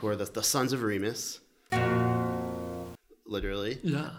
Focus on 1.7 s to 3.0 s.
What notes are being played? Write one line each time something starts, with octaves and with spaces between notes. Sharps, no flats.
F2 A#2 F#4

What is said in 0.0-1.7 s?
who are the, the sons of Remus,